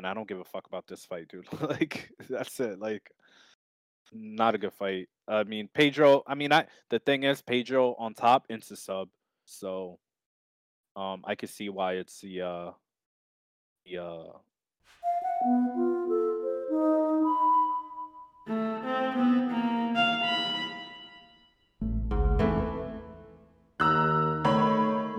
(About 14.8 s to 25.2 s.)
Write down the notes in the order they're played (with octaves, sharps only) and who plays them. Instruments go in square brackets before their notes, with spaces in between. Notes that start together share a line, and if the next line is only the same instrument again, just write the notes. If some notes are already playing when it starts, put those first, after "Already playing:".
[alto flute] F5
F#5
B3
F4
A4
C5
D#4
B5
[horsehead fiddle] A3
C4
B3
A#3
F5
B5
[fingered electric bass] A1 A3
[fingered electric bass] G#1 C#2 [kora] G#2
[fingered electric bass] E2 B3 C4 [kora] E3 A3 D4
[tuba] D#2 [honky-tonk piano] A#5 E6 F#6
[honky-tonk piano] D#3 C#5 B5 [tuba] A3